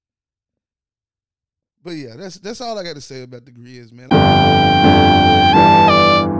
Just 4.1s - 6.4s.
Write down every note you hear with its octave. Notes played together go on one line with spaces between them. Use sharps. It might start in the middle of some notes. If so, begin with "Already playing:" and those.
G1 F2 D3 G3 G5
G1 F2 D3 G3
G1 G2 E3 G3 D4 A5
D5